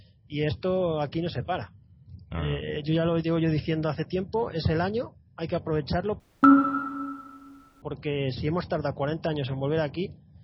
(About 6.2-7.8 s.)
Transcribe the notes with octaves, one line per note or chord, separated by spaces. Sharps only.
C#4 E6 F6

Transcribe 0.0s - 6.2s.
y esto aquí no se para. Ah. Eh, yo ya lo digo yo diciendo hace tiempo, es el año, hay que aprovecharlo